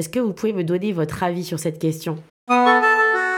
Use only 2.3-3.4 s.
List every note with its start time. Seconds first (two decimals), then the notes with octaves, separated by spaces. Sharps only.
2.50 B3 D#6
2.66 A4 C#6
2.82 A4 A5
2.97 A4
3.14 F#4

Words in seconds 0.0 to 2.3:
Est-ce que vous pouvez me donner votre avis sur cette question?